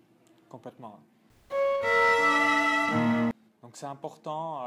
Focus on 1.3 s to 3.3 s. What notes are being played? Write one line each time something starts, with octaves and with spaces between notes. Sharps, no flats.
C#5
A#4 E5
D4
A#2 D#3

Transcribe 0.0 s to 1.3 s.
Complètement.